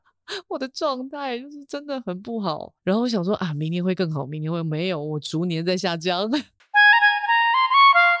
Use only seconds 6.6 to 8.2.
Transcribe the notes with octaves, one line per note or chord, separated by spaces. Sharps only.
G#5
A#5
G#5
G#5
A#5
C6
C6
C#6
F5